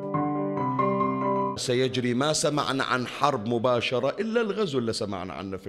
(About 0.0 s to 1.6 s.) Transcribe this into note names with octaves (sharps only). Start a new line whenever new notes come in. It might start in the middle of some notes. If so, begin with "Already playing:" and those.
Already playing: D3 G3 B5
D3 C6
G3
C3 B5
G3 C6
C3 C6
G3 B5
B5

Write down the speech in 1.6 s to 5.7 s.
سيجري. ما سمعنا عن حرب مباشرة إلا الغزو اللي سمعنا عنه في